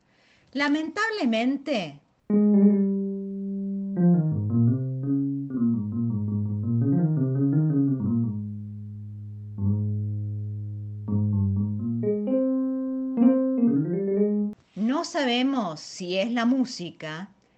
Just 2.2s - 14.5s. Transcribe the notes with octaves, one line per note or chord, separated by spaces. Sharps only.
G#3
G3
G#3
G3
F3
D#3
G#2
A#2
C3
C#3
C3
A#2
G#2
A#2
G#2
G#2
G#2
A#2
C#3
F3
D#3
C3
C#3
D#3
C#3
C3
G#2
A#2
G#2
G2
G#2
G#2
G2
G#2
A#2
G#3
C4
A#3
C4
A#3
C#3
D#3
F3
G3
G3
G#3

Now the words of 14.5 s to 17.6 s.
no sabemos si es la música